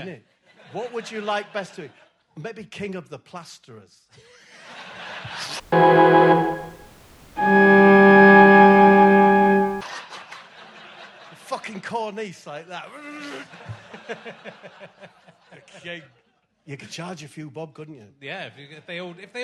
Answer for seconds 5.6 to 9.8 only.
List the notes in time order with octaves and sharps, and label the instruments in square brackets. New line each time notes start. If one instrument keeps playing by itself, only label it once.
[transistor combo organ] E3 F#4 G#4 B4 C5 G#5
[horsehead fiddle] G3 G#5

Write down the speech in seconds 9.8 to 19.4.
fucking cornice like that. King. You could charge a few bob, couldn't you? Yeah, if, you, if they all if they